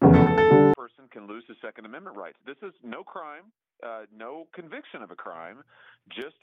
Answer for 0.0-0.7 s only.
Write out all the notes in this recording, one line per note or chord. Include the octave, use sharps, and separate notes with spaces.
F1 E2 C#3
A4
A4
A4
D3 G3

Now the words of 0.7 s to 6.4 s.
person can lose his Second Amendment rights. This is no crime, uh, no conviction of a crime, just